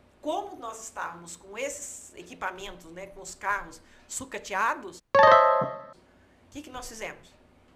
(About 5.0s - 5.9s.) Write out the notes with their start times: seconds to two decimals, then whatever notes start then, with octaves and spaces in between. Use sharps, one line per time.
5.15 C#5
5.19 A5
5.23 D#5
5.27 C5
5.32 E5